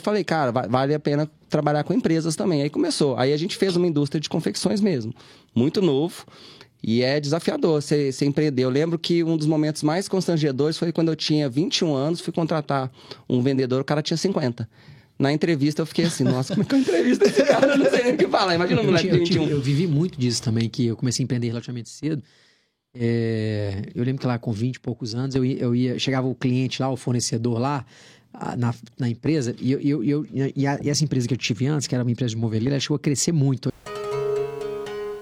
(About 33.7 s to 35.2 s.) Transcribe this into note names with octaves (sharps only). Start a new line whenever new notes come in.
G#3 B4
A4
G#4
C#3 A4
C#3
G#3
G#3 F#5